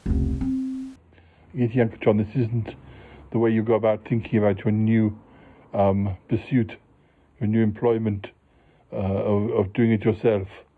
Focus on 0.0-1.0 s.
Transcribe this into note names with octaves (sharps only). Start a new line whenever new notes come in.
F1 C#2
C4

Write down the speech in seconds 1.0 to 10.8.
Yes, Uncle John, this isn't the way you go about thinking about your new um, pursuit, your new employment uh, of, of doing it yourself.